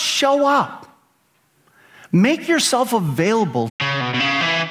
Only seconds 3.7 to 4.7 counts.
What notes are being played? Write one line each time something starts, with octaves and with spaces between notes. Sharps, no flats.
C#3
B2
B2
C#3
E3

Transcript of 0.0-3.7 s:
show up Make yourself available